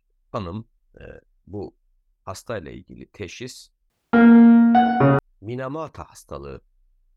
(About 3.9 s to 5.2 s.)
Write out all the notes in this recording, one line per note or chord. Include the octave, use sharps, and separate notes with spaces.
A#3
F#5
C#3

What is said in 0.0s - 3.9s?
hanım e, bu hastayla ilgili teşhis